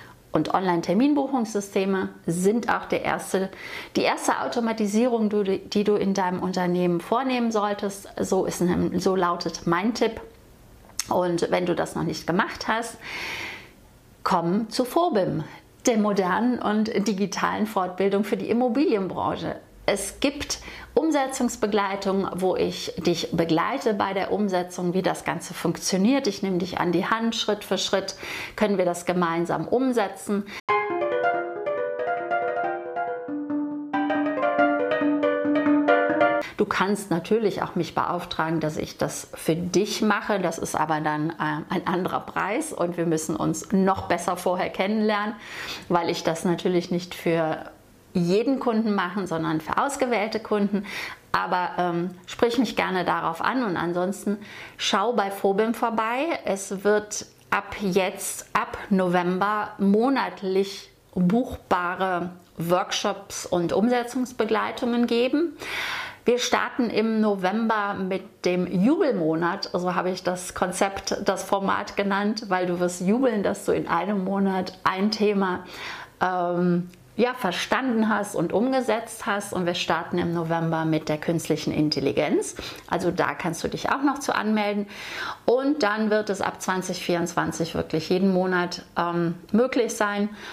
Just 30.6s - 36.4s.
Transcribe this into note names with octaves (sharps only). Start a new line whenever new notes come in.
G#4 G#5 C6
F4
D5
B4
F5
F4 D#5
G#4
D5
B4
B4 D#5
F5
F4 D#5
D5 F5
B4
D#5
F5
F4 D#5 G5
B4
F5 G#5
B4
D4
D4
D4
D4 G5 B5
D#5 G5
D4
D#5
C5
D5 F5
D4 D5 F5
B4
D#5
D4
B4 D5
D4
D#5
D4
B4 D5 F5
D#4
D5 F5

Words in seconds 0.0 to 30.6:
Und Online-Terminbuchungssysteme sind auch der erste, die erste Automatisierung, die du in deinem Unternehmen vornehmen solltest. So, ist, so lautet mein Tipp. Und wenn du das noch nicht gemacht hast, komm zu FOBIM, der modernen und digitalen Fortbildung für die Immobilienbranche. Es gibt Umsetzungsbegleitung, wo ich dich begleite bei der Umsetzung, wie das Ganze funktioniert. Ich nehme dich an die Hand, Schritt für Schritt können wir das gemeinsam umsetzen.